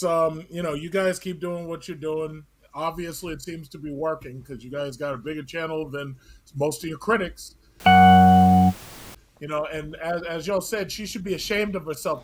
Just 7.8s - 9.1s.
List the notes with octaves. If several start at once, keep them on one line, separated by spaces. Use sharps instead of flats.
F#2 F#5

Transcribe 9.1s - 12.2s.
You know, and as, as y'all said, she should be ashamed of herself.